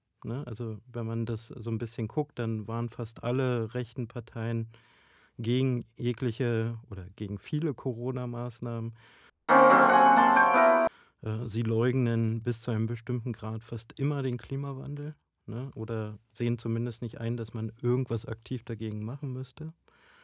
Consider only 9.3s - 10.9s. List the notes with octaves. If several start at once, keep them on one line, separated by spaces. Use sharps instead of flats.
D#3 A#3 C4 C#4
D3 F#3 C4
F#5 G#5
A#3 A5 C6
C#5 G5
B3 E4 A#4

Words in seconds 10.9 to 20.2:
Äh, sie leugnen bis zu einem bestimmten Grad fast immer den Klimawandel ne? oder sehen zumindest nicht ein, dass man irgendwas aktiv dagegen machen müsste.